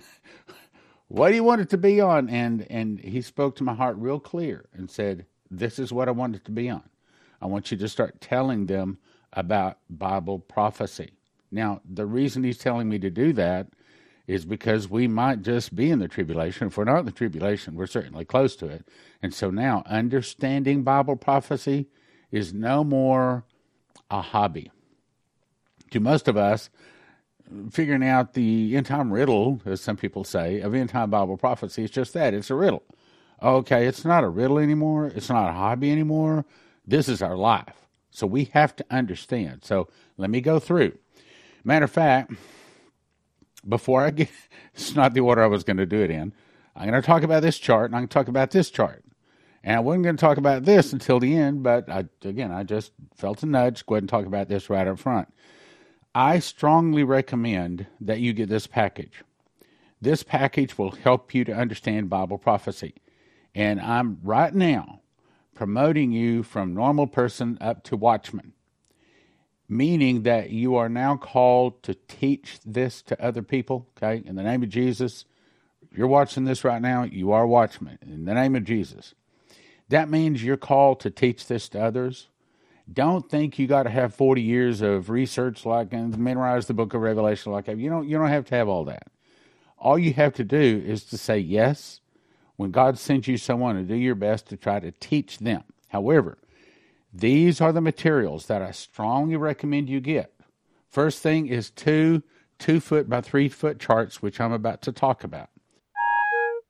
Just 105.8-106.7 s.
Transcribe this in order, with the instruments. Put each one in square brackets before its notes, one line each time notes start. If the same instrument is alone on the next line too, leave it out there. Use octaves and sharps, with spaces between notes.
[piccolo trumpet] G#5 [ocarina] A#5
[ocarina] A#4